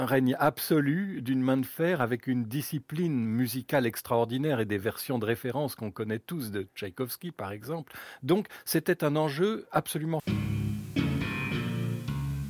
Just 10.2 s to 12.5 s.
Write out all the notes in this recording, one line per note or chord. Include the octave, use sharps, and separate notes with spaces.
G#1 C#2 G#2 F#3
E2 C#3 A3 C#4
F#1 C2 G#2 B2
A#2 D3 F3
C#2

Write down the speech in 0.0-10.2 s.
règne absolu d'une main de fer avec une discipline musicale extraordinaire et des versions de référence qu'on connaît tous de Tchaïkovski par exemple. Donc c'était un enjeu absolument